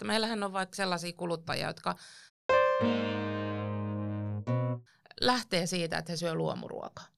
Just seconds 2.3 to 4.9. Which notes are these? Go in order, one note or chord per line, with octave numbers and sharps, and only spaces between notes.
C5 D5
G#2 A#3 D#4
B2 C4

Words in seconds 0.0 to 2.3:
Meillähän on vaikka sellaisia kuluttajia, jotka